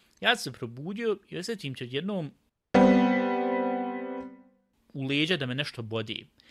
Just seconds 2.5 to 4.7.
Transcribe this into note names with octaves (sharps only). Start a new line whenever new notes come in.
G3 B3 C4